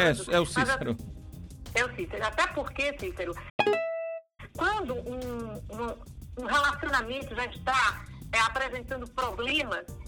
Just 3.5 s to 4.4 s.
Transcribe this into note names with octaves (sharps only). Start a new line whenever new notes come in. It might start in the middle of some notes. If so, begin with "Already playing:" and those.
G#5
G#4
E5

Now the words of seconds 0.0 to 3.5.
É, é o Cícero. É o Cícero. Até porque, Cícero,